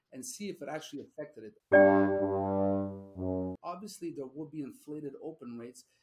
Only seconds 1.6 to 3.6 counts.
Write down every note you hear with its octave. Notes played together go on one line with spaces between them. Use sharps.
G2 G4 D5 G5
G2
F#2